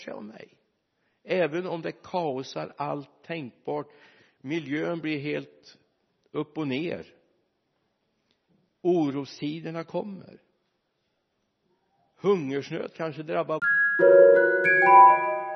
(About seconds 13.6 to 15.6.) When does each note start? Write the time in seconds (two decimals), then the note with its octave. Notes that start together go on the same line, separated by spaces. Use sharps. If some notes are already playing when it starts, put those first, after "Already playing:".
13.62 F6 G#6
13.99 F4 F#4 A#4 B4 C#5
14.34 F4 F#4 F#6
14.64 G#6 C#7 D7
14.82 G5 B5
15.10 D#5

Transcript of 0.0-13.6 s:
sig om mig. Även om det kaosar allt tänkbart miljön blir helt upp och ner. Orostiderna kommer. Hungersnöd kanske drabbar